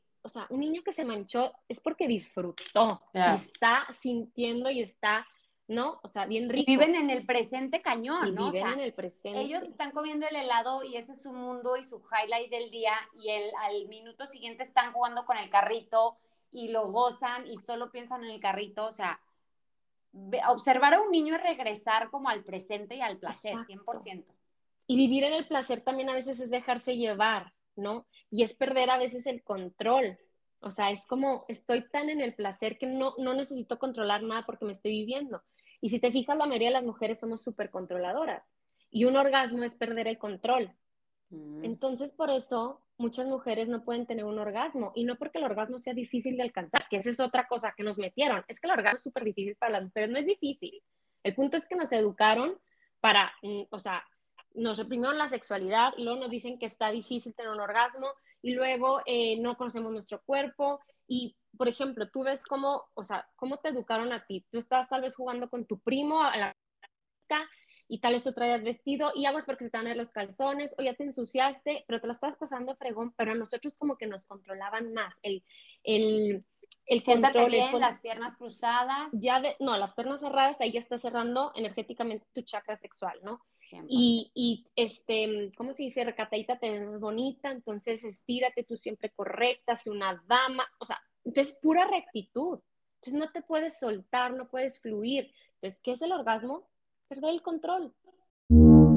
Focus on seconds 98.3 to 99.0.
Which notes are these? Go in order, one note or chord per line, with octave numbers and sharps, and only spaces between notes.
D#2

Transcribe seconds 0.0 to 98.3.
o sea, un niño que se manchó es porque disfrutó, está sintiendo y está ¿no? O sea, bien rico. Y viven en el presente cañón, ¿no? Viven en el presente. Ellos están comiendo el helado y ese es su mundo y su highlight del día y el, al minuto siguiente están jugando con el carrito y lo gozan y solo piensan en el carrito, o sea, observar a un niño es regresar como al presente y al placer, 100%. Y vivir en el placer también a veces es dejarse llevar, ¿no? Y es perder a veces el control. O sea, es como estoy tan en el placer que no, no necesito controlar nada porque me estoy viviendo. Y si te fijas, la mayoría de las mujeres somos súper controladoras. Y un orgasmo es perder el control. Mm. Entonces, por eso muchas mujeres no pueden tener un orgasmo. Y no porque el orgasmo sea difícil de alcanzar, que esa es otra cosa que nos metieron. Es que el orgasmo es súper difícil para las mujeres. No es difícil. El punto es que nos educaron para, mm, o sea, nos reprimieron la sexualidad luego nos dicen que está difícil tener un orgasmo y luego eh, no conocemos nuestro cuerpo y por ejemplo, tú ves cómo, o sea, cómo te educaron a ti. Tú estabas tal vez jugando con tu primo a la y tal vez tú traías vestido y aguas porque se te van a ver los calzones o ya te ensuciaste, pero te la estás pasando fregón, pero a nosotros como que nos controlaban más el, el, el control. bien, las piernas cruzadas. Ya de, no, las piernas cerradas, ahí ya está cerrando energéticamente tu chakra sexual, ¿no? Y, y, este, ¿cómo se dice? Recatadita te ves bonita, entonces estírate tú siempre correcta, sé una dama, o sea, entonces pura rectitud. Entonces no te puedes soltar, no puedes fluir. Entonces, ¿qué es el orgasmo? Perder el control